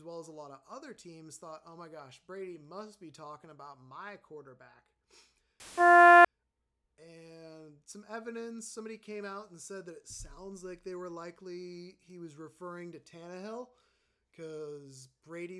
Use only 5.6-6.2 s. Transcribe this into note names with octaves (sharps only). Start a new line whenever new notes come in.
F4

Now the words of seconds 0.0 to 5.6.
well as a lot of other teams, thought, oh my gosh, Brady must be talking about my quarterback.